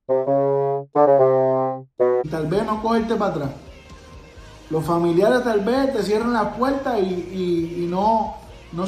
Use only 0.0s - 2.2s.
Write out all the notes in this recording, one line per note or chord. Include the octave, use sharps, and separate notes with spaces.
C3
C#3
D3
C#3
C3
B2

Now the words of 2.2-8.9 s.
y tal vez no cogerte para atrás. Los familiares tal vez te cierren las puertas y, no